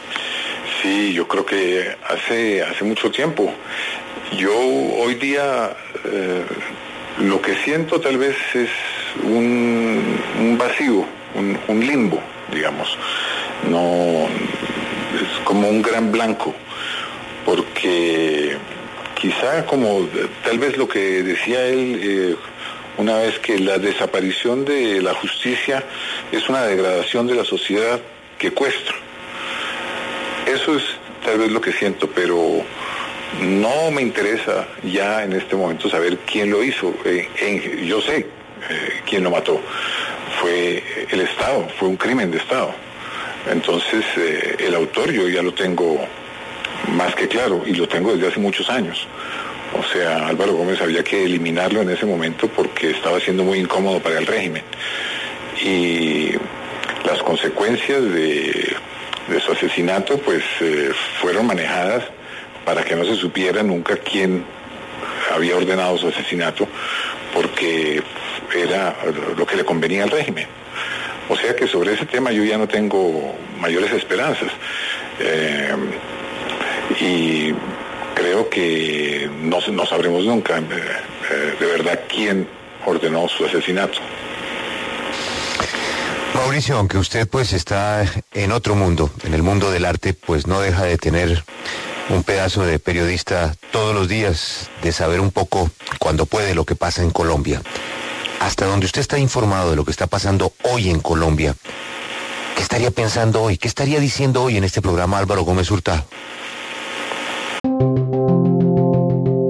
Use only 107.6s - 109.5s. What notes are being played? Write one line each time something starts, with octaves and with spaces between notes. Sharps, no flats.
C4
C3
C3
C4
F3
F3
F3
C3
C3
C3
C3